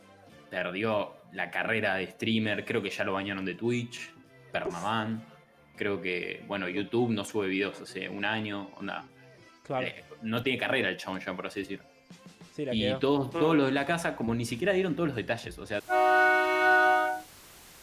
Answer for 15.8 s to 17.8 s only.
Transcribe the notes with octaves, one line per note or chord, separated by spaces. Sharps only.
D#4 F#4 F#5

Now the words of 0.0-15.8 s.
Perdió la carrera de streamer, creo que ya lo bañaron de Twitch, permaban. Creo que, bueno, YouTube no sube videos hace un año, onda. Claro. eh, no tiene carrera el chabón ya, por así decir. Sí, la Y quedó. todos, todos los de la casa, como ni siquiera dieron todos los detalles, o sea,